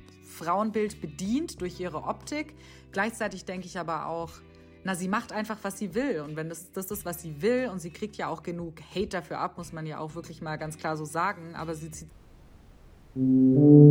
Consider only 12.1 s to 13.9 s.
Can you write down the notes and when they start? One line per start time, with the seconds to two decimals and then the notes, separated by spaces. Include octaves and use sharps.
13.16 C3
13.55 D3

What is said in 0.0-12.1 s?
Frauenbild bedient durch ihre Optik. Gleichzeitig denke ich aber auch, na, sie macht einfach, was sie will. Und wenn das das ist, was sie will, und sie kriegt ja auch genug Hate dafür ab, muss man ja auch wirklich mal ganz klar so sagen, aber sie zieht